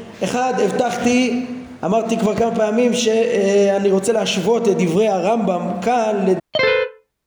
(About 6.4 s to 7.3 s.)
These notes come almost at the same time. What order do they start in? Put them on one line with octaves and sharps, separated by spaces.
D#5 C5 A4 B4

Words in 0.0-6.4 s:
אחד, הבטחתי אמרתי כבר כמה פעמים שאני רוצה להשוות את דברי הרמב"ם כאן